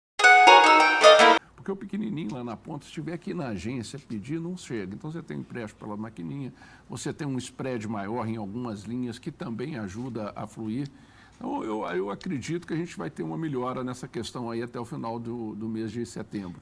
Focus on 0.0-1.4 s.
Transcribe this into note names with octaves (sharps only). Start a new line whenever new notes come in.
G#4 F#5
F#4 G#4 A#4 C#5
D#4 E6
G5
A3 D5 D#5 F5
A3 A#3 E4